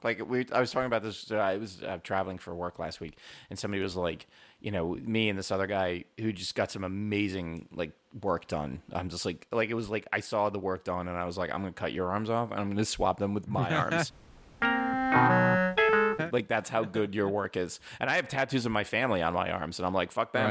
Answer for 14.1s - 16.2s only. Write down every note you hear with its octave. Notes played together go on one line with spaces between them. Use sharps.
A#3 C4 A#4 A#5
B2 D#3 D#4
F#3
G#4 A4 E5 G#5
G#3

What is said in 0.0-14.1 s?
Like, we I was talking about this. Uh, I was uh, traveling for work last week, and somebody was like, you know, me and this other guy who just got some amazing like work done. I'm just like, like it was like I saw the work done, and I was like, I'm gonna cut your arms off, and I'm gonna swap them with my arms.